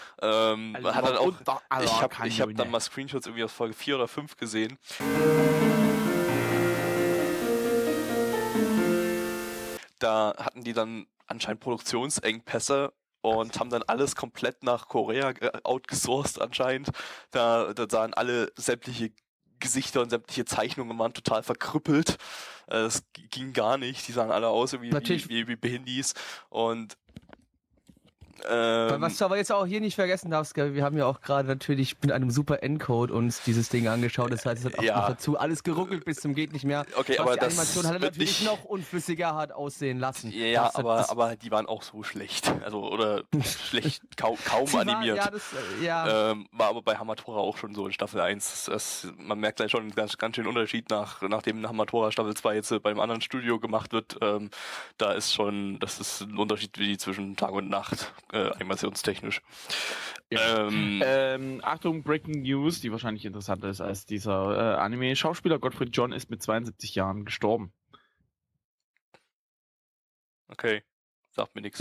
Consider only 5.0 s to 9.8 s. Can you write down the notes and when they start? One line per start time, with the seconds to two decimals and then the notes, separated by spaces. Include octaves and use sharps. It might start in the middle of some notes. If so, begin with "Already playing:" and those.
Already playing: F#1 A3
5.15 D#3
5.37 F2
5.61 A3
5.83 A3
6.05 F3
6.28 A#1
6.51 F3
6.74 F3
6.96 F3
7.19 D#4
7.41 A#3
7.65 A#3
7.87 D#4
8.09 A#3
8.33 A4
8.55 A3
8.77 F3